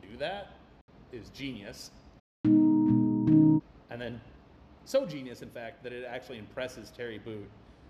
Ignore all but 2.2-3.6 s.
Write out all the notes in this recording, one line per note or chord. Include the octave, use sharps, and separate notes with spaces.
B2 G#3 B3 D#4
B2 G#3 B3
D#3 A#3 C#4 D#4